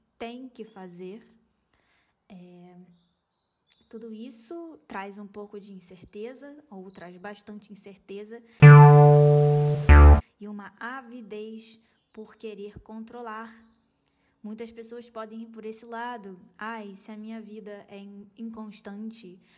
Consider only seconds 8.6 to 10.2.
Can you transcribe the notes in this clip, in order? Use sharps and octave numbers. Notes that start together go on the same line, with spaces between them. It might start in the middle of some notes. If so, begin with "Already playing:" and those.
D3
D2